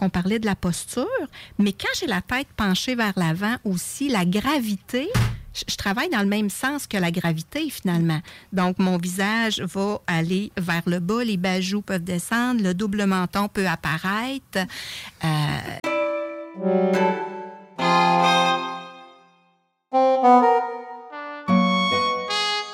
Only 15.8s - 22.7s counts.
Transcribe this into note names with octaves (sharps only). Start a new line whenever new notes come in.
E4 D5
F#3 G3
E3 E4 A4
C3 F3 F4 G#4
C5 D#6
C4
B3
A#4
D4
F#3 A#3 C#6
B4 D#5 F#5
G#4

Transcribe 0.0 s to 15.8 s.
on parlait de la posture, mais quand j'ai la tête penchée vers l'avant aussi, la gravité, je, je travaille dans le même sens que la gravité finalement. Donc, mon visage va aller vers le bas, les bajoux peuvent descendre, le double menton peut apparaître. Euh,